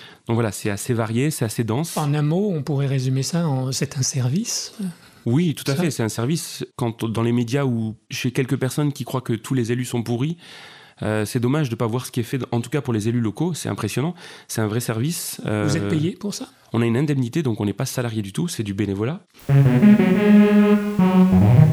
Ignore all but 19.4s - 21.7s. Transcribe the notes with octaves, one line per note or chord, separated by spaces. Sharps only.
C#3
B2
G#3
F#3
G#3
F#3
F#2
G#2
B2
D#3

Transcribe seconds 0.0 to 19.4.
Donc voilà, c'est assez varié, c'est assez dense. En un mot, on pourrait résumer ça en c'est un service? Oui, tout à Ça- fait, c'est un service. Quand dans les médias ou chez quelques personnes qui croient que tous les élus sont pourris, euh, c'est dommage de ne pas voir ce qui est fait, en tout cas pour les élus locaux, c'est impressionnant. C'est un vrai service. Euh, Vous êtes payé pour ça? On a une indemnité, donc on n'est pas salarié du tout, c'est du bénévolat.